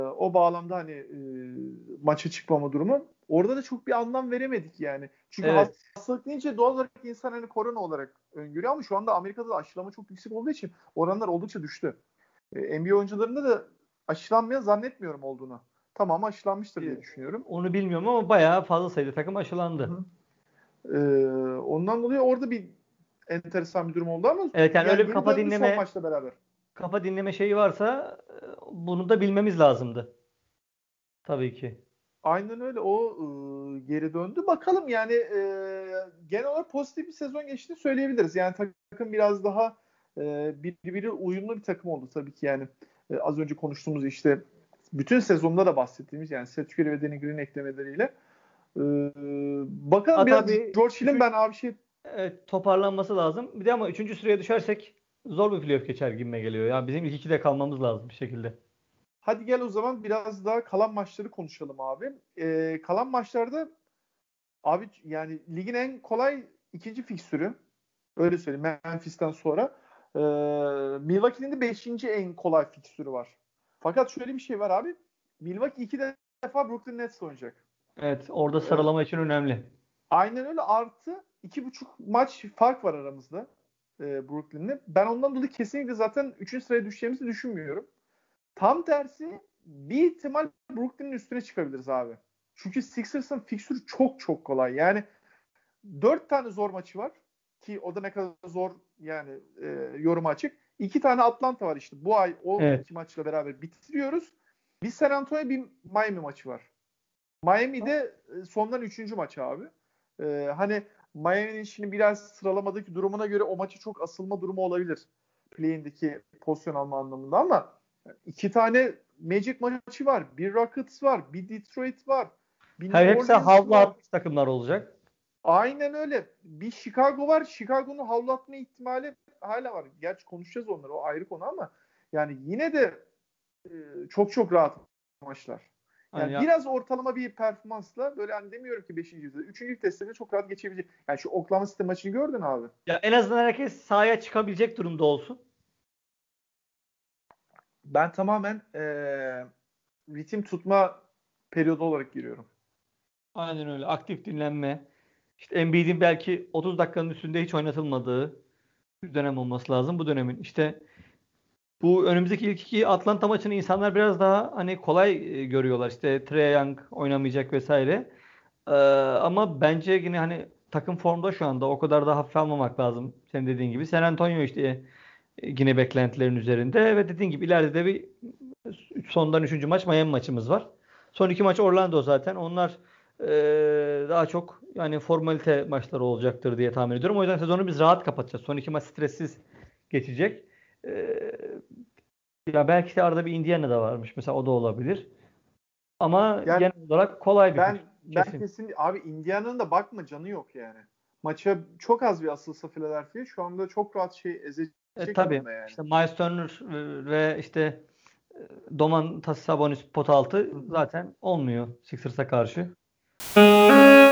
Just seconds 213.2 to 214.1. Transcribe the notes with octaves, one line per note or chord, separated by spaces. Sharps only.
G#3
C#4